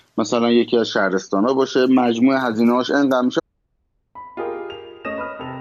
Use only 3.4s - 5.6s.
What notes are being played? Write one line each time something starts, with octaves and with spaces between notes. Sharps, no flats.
B5
F4 G4 G#4 A#4
F7
A3 C#4 D#5 D#6 A#6 E7
B4 D#6 F6
C3 A4 F7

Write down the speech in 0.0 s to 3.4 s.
مثلا یکی از شهرستان ها باشه مجموع هزینه هاش انقدر میشه.